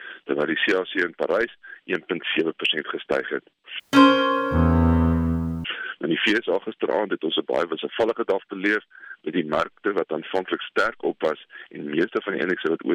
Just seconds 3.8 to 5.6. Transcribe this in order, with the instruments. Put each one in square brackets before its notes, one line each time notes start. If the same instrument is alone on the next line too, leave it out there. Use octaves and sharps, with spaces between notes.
[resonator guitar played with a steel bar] C#4 A#4 C5
[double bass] E2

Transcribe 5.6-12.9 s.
In die FSA gisteraand het ons 'n baie wisselvallige dag beleef met die markte wat aanvanklik sterk op was en meeste van die indekse wat oor